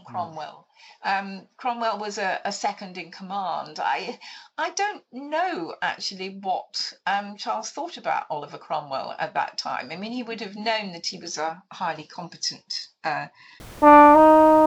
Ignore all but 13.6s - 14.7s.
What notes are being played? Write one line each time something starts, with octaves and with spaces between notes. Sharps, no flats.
D4
D#4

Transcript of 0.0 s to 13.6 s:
Cromwell. Um, Cromwell was a, a, second in command. I I don't know actually what um, Charles thought about Oliver Cromwell at that time. I mean, he would have known that he was a highly competent uh,